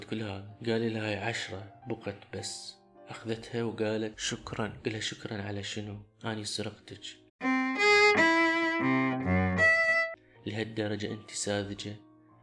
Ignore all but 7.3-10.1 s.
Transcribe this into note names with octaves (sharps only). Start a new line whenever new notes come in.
C4
G#4
E4
C3
F#2
E5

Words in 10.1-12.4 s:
لهالدرجة أنت ساذجة؟